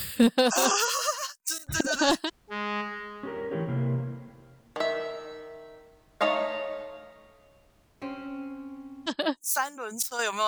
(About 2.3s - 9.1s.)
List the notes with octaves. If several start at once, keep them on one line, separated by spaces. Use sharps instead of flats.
G#3
C#4 G4 A#4
E3 A3 A#3 E4 G4 C#5
C3 A#3 E4
D#3 E5
A3 D#4 C#5 D#5 F5
C4 C#4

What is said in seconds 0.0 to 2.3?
对对对，